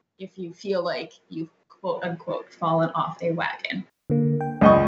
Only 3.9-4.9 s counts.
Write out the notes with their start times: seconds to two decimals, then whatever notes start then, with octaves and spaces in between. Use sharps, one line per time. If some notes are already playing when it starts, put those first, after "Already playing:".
4.10 D3 A#3
4.41 G5
4.61 C#2 D5 D#5 B5 C#6 G6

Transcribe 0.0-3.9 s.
if you feel like you've quote unquote fallen off a wagon.